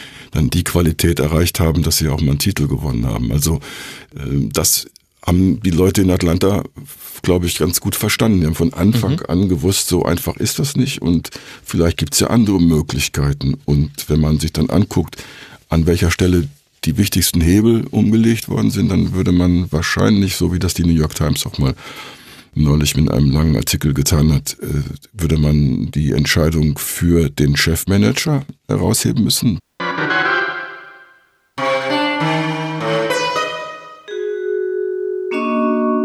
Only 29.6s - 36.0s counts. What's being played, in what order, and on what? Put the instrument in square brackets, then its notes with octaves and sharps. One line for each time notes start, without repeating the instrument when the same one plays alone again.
[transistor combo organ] F3 C#4 B4 D5 B5
D#3 D4 F#4 G4 A#4 B4
E4 F#4 C#5 F#5 G#5 C6
F4 G4 C5 E5 G5
[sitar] C3
D4
D#3
A2
B4
D#5
[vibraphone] F#4 G#4
A#3 C#4 D4 F#4 D#5 C#6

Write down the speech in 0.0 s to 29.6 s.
dann die Qualität erreicht haben, dass sie auch mal einen Titel gewonnen haben. Also äh, das haben die Leute in Atlanta, glaube ich, ganz gut verstanden. Die haben von Anfang mhm. an gewusst, so einfach ist das nicht und vielleicht gibt es ja andere Möglichkeiten. Und wenn man sich dann anguckt, an welcher Stelle die wichtigsten Hebel umgelegt worden sind, dann würde man wahrscheinlich, so wie das die New York Times auch mal neulich mit einem langen Artikel getan hat, äh, würde man die Entscheidung für den Chefmanager herausheben müssen.